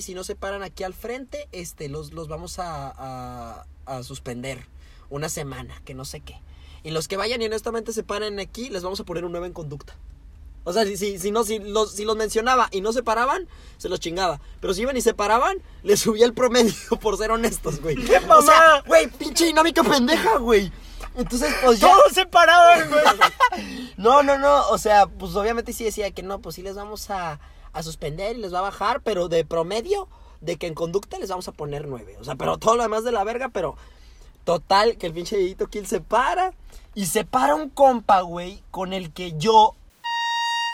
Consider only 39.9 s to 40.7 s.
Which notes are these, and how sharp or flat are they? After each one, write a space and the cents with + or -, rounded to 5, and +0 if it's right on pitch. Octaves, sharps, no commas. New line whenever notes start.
A#5 +5